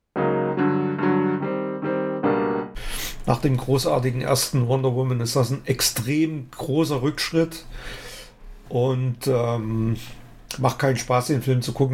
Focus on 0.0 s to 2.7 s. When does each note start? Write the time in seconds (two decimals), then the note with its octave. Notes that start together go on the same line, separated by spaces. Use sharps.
0.16 C#2 C#3 F#3 A#3 D#4
0.57 G2 D3 F#3
0.99 G2 D3 F#3
1.40 D#3 G3 C4
1.82 D#3 G3 C4
2.23 C#2 B2 G3 A#3 D4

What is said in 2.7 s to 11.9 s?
Nach dem großartigen ersten Wonder Woman ist das ein extrem großer Rückschritt. Und ähm, macht keinen Spaß, den Film zu gucken.